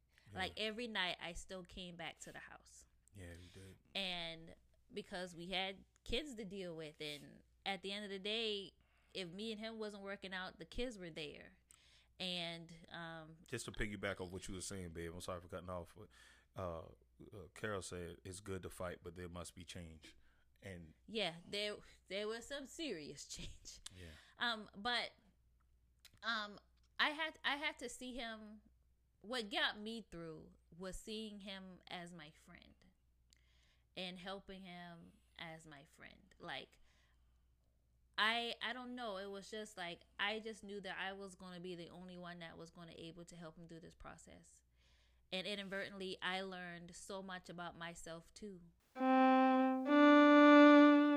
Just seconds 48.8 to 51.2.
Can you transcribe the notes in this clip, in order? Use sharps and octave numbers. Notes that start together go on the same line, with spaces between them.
C4
D4